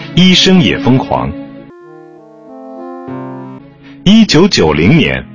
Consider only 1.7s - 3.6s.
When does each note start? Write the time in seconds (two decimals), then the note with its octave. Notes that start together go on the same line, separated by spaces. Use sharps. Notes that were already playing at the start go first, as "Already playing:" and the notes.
Already playing: F4
1.82 D#3
2.14 A3
2.46 C4
2.77 F4
3.08 C3 G3
3.39 C4